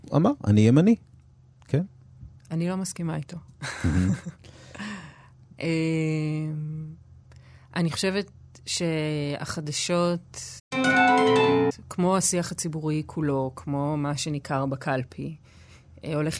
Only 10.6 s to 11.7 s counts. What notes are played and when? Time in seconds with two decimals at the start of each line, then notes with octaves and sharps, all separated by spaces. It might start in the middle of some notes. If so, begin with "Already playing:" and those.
10.72 C4
10.84 F#5
10.90 C4
10.96 A5
11.07 A3 B5
11.17 C6
11.26 B2 B5
11.36 A5
11.44 F#2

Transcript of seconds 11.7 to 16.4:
כמו השיח הציבורי כולו, כמו מה שניכר בקלפי, אה, הולך